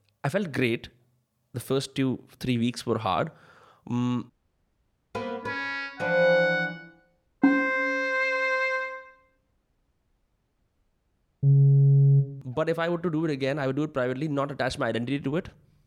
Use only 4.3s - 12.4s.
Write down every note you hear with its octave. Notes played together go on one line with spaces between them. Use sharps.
A#3 B3 B4
C#4 B4
E3 F3 D4 F#5
C#4 C5
C#3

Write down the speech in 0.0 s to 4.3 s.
i felt great the first two three weeks were hard Mm,